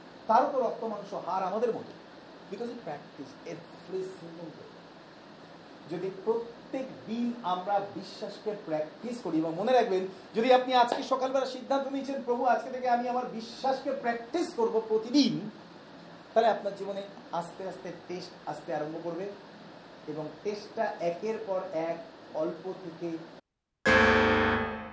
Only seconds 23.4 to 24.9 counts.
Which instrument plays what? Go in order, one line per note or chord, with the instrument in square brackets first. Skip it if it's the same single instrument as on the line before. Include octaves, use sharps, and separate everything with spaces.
[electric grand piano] G#1 D#2 A3 C5 G#6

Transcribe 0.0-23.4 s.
তারও তো রক্ত, মাংস হার আমাদের মতো। Because it practice every single যদি দিন আমরা বিশ্বাসকে প্র্যাকটিস করি এবং মনে রাখবেন, যদি আপনি আজকে সকালবেলা সিদ্ধান্ত নিয়েছেন, প্রভু, আজকে থেকে আমি আমার বিশ্বাসকে প্র্যাকটিস করব প্রতিদিন, তাহলে আপনার জীবনে আস্তে আস্তে টেস্ট আসতে আরম্ভ করবে এবং টেস্টটা একের পর এক অল্প থেকে